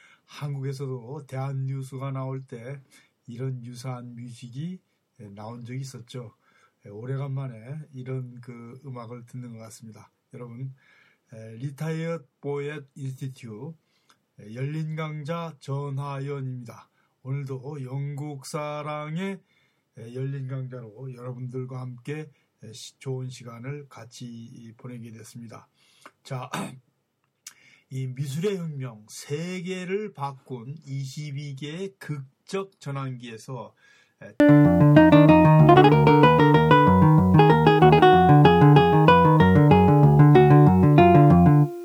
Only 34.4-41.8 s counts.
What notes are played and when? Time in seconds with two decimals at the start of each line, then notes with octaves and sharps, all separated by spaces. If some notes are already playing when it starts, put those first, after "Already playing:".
Already playing: D4
34.49 D3
34.65 F2
34.80 D3
34.96 F2 D#4
35.12 D#3 D4
35.28 F2 D#4
35.45 D#3
35.59 D2
35.69 F4
35.76 D3 F#4
35.84 G#4
35.92 D2 A#4
36.07 D3 A#4
36.23 D#2 B4
36.38 D3 A#4
36.54 D#2 A#4
36.71 D3 B4
36.87 F#2
37.02 D#3
37.18 F#2
37.34 D#3
37.39 G#4
37.50 D#2 A#4
37.66 D#3 G#4
37.82 D#2 F#4
37.92 G#4
37.97 D#3 F#4
38.13 F2
38.29 D3
38.44 F2 G#4
38.61 D3
38.76 F2 G#4
38.93 D#3
39.08 F2 B4
39.25 D#3
39.40 F#2 A#4
39.55 D3
39.71 F#2 G#4
39.88 D3
40.03 D2
40.19 D3
40.35 D2 F#4
40.50 D3
40.66 F#2
40.83 D3
40.98 F#2 F4
41.15 D3
41.30 F2
41.46 D3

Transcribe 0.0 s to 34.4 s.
한국에서도 대한 뉴스가 나올 때 이런 유사한 뮤직이 나온 적이 있었죠. 오래간만에 이런 그 음악을 듣는 것 같습니다. 여러분, 리타이어 보엣 Institute 열린 강좌 전하연입니다. 오늘도 영국 사랑의 열린 강자로 여러분들과 함께 좋은 시간을 같이 보내게 됐습니다. 자, 이 미술의 혁명, 세계를 바꾼 22개의 극적 전환기에서